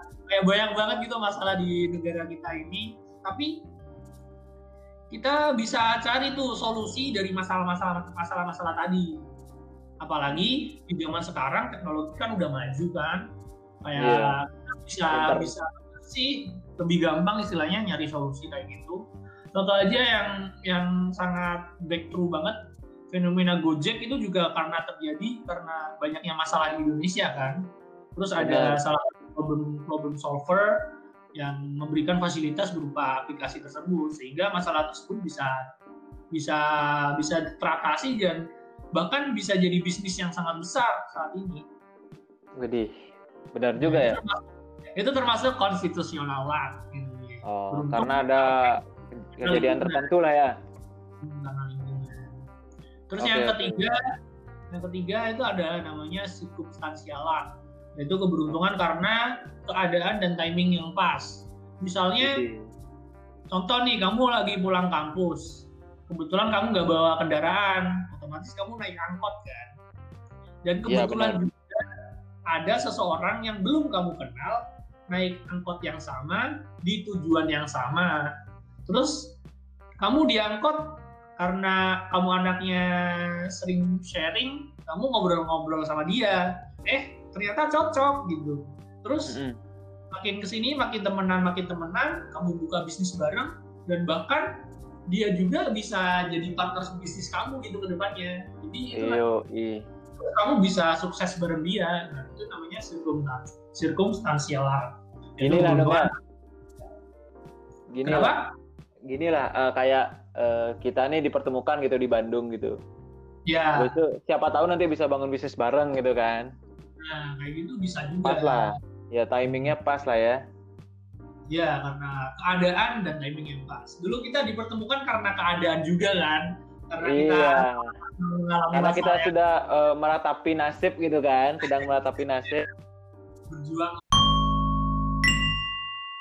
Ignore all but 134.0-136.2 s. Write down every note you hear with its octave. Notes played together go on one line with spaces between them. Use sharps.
G#1 C#6
B6 F7